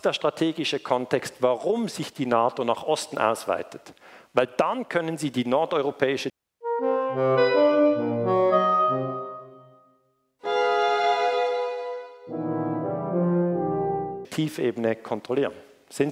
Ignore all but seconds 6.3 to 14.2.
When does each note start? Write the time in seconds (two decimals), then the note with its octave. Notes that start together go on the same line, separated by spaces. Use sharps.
6.63 A#4
6.81 C4
7.12 C3
7.37 B4
7.54 D4
7.76 D4
7.94 A#2
8.19 F#3
8.52 D#5
8.90 C3
10.45 G#4 B4 F5
12.29 A#2 D#3 E3 B3 C#4 E4
12.82 G2 C#3 E3 G3
13.12 F3
13.52 B1 D#3 G4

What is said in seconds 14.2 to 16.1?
Tiefebene kontrollieren. Sehen